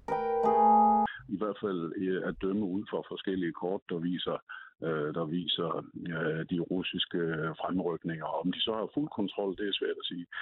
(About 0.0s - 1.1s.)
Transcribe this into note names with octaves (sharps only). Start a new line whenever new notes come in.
A#4 B4 G5
A3 G#4